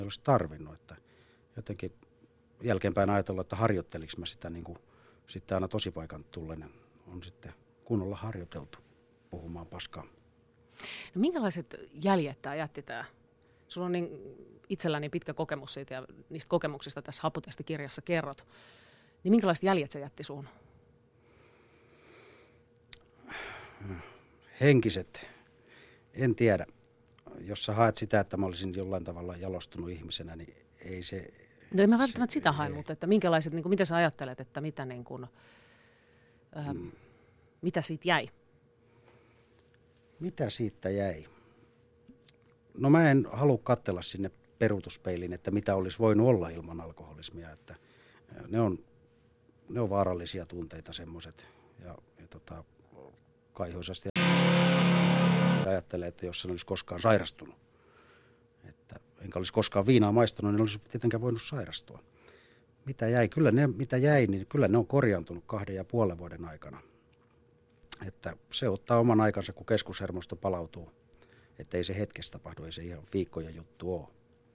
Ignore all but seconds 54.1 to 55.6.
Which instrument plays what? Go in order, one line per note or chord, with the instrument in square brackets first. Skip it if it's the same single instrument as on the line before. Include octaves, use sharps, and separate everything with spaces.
[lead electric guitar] C#2 F3